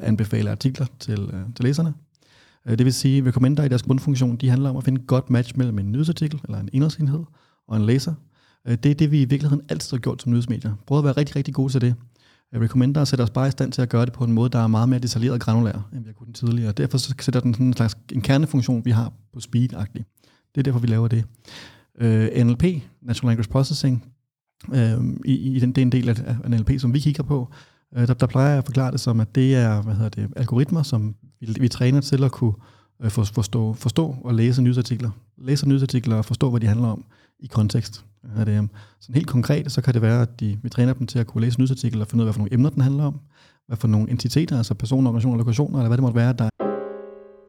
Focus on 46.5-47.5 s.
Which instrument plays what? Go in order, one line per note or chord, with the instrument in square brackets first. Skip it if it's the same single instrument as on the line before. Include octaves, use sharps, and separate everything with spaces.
[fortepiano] G#3 C#4 G4 C5 E5